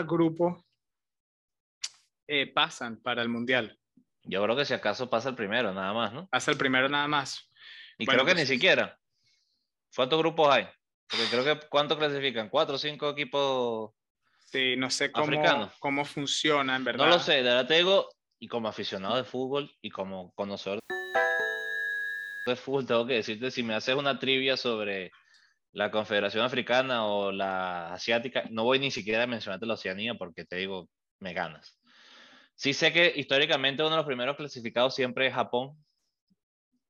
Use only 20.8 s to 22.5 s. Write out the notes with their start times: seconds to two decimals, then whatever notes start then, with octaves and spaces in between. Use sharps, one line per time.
20.90 F#4 A6
21.15 B4 E5 G5 G#6
21.30 G#6
21.40 A4 A6